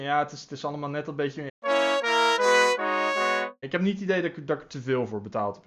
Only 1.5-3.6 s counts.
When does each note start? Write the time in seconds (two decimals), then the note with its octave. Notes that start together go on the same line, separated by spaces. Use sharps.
1.64 A#3 C#4 E4 C#5
2.02 A#3 E4 A#4
2.39 G#3 B3 F#4 B4
2.77 G#3 D#4 F#4 C#5
3.15 G#3 B3 F#4